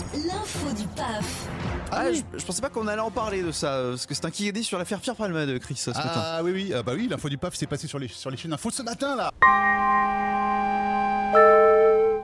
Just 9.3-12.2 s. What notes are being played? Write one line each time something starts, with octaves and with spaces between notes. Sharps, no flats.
G#3 G5 C6 D6 A#6
A4 D#5 E6 A6